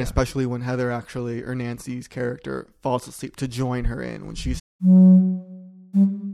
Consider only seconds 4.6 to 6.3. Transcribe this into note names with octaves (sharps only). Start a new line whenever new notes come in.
F#3
G3